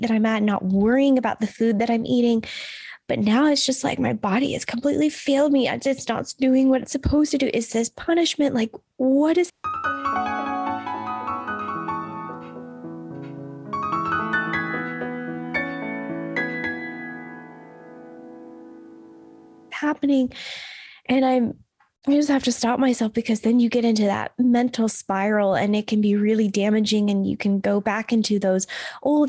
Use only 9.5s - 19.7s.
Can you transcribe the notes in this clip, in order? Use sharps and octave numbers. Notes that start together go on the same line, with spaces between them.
D#6
E6
C#4 D#6 F#6
C#6 E6
A3 F#5
G#5
C#4
G#5
A2 F#5 A5
G#5 B5
A2
B5 D#6
B3
C#6 E6
G#3 D#6 F#6
D#6
C#6 E6
E3
A5 C#6
A2
B3
B3
E3
C#3
C#3
G#3
C#6
D#6
E3 C#6 E6
E6
D#6 F#6
A3
F#6 A6
E3
G#6 B6
B3
B3
E3
C#4 A6 C#7
A3
E3
B3 G#6 B6
E3 G#6 B6